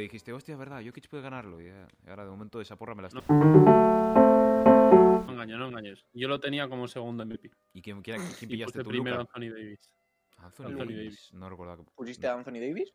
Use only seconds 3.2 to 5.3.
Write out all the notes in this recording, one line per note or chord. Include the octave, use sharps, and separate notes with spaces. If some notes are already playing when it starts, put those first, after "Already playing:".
D3
D#3
D3 F#3
F#3 A3
A3 C4
A3 C4
F#3 A3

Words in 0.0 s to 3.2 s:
Dijiste, hostia, es verdad, Jokic puede ganarlo. Y, y ahora de momento esa porra me la estoy.